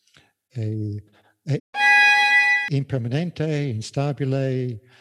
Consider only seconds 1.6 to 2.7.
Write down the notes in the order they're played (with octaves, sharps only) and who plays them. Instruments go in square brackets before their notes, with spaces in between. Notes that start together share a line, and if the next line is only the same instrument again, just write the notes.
[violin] G#5 B6